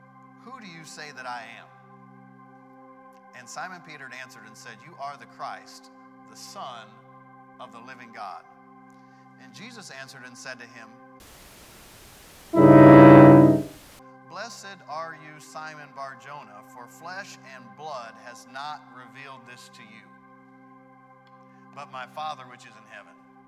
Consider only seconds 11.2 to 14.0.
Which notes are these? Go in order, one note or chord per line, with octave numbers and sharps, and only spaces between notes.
G2 C#3 D#4 E4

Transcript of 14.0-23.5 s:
Blessed are you, Simon Barjona, for flesh and blood has not revealed this to you, but my Father which is in heaven.